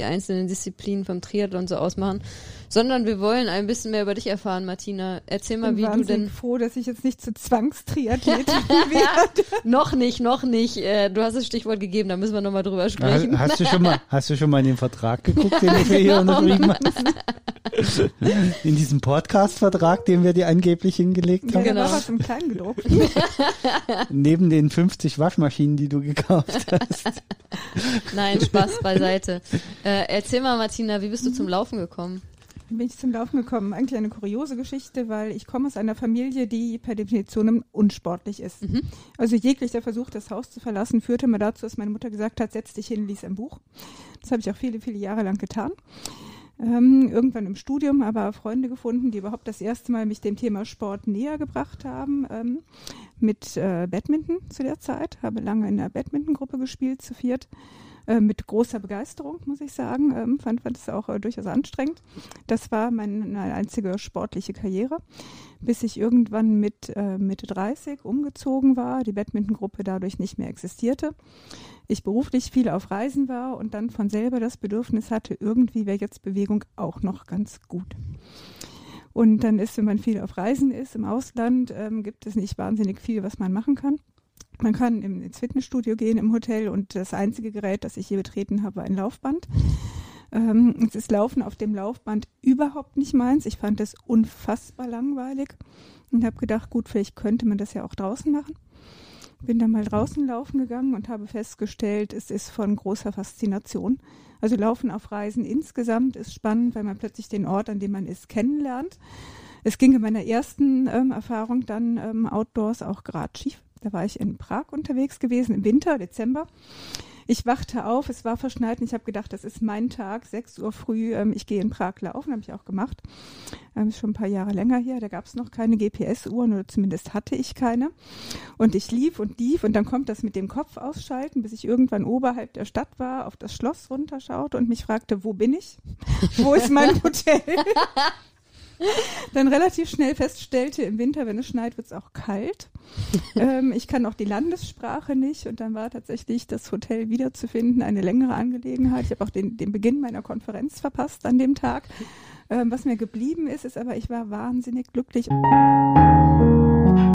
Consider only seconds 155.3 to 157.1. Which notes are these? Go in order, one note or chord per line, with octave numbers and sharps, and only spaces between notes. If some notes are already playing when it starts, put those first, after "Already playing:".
Already playing: C#3 G#5
A#5
C#4 G#5
D#2 G#5
A#3
F#3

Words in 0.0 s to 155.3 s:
einzelnen Disziplinen vom Triathlon so ausmachen, sondern wir wollen ein bisschen mehr über dich erfahren, Martina. Erzähl mal, wie du denn... Ich bin froh, dass ich jetzt nicht zu Zwangstriathletin werde. noch nicht, noch nicht. Äh, du hast das Stichwort gegeben, da müssen wir nochmal drüber sprechen. Hast, hast, du schon mal, hast du schon mal in den Vertrag geguckt, den wir hier unterschrieben haben? In diesem Podcast-Vertrag, den wir dir angeblich hingelegt haben. Ja, genau. was im Kleinen gedruckt. Neben den 50 Waschmaschinen, die du gekauft hast. Nein, Spaß beiseite. Äh, erzähl mal, Martina, wie bist du zum Laufen gekommen? Bin ich zum Laufen gekommen? Eigentlich eine kuriose Geschichte, weil ich komme aus einer Familie, die per Definition unsportlich ist. Mhm. Also jeglicher Versuch, das Haus zu verlassen, führte mal dazu, dass meine Mutter gesagt hat, setz dich hin, lies ein Buch. Das habe ich auch viele, viele Jahre lang getan ähm, irgendwann im Studium aber Freunde gefunden, die überhaupt das erste Mal mich dem Thema Sport näher gebracht haben. Ähm, mit äh, Badminton zu der Zeit, habe lange in der Badminton-Gruppe gespielt, zu viert. Äh, mit großer Begeisterung, muss ich sagen. Ähm, fand, fand es auch äh, durchaus anstrengend. Das war meine einzige sportliche Karriere, bis ich irgendwann mit äh, Mitte 30 umgezogen war, die Badminton-Gruppe dadurch nicht mehr existierte ich beruflich viel auf Reisen war und dann von selber das Bedürfnis hatte, irgendwie wäre jetzt Bewegung auch noch ganz gut. Und dann ist, wenn man viel auf Reisen ist im Ausland, ähm, gibt es nicht wahnsinnig viel, was man machen kann. Man kann ins Fitnessstudio gehen im Hotel und das einzige Gerät, das ich je betreten habe, war ein Laufband. Ähm, es ist Laufen auf dem Laufband überhaupt nicht meins. Ich fand es unfassbar langweilig und habe gedacht, gut, vielleicht könnte man das ja auch draußen machen bin dann mal draußen laufen gegangen und habe festgestellt, es ist von großer Faszination. Also Laufen auf Reisen insgesamt ist spannend, weil man plötzlich den Ort, an dem man ist, kennenlernt. Es ging in meiner ersten ähm, Erfahrung dann ähm, outdoors auch gerade schief. Da war ich in Prag unterwegs gewesen im Winter, Dezember. ich wachte auf, es war verschneit und ich habe gedacht, das ist mein Tag, 6 Uhr früh, ähm, ich gehe in Prag laufen, habe ich auch gemacht. Ähm, ist schon ein paar Jahre länger her, da gab es noch keine GPS-Uhren oder zumindest hatte ich keine. Und ich lief und lief und dann kommt das mit dem Kopf ausschalten, bis ich irgendwann oberhalb der Stadt war, auf das Schloss runterschaute und mich fragte, wo bin ich? wo ist mein Hotel? dann relativ schnell feststellte, im Winter, wenn es schneit, wird es auch kalt. ähm, ich kann auch die Landessprache nicht und dann war tatsächlich das Hotel wiederzufinden eine längere Angelegenheit. Ich habe auch den, den Beginn meiner Konferenz verpasst an dem Tag. Ähm, was mir geblieben ist, ist aber, ich war wahnsinnig glücklich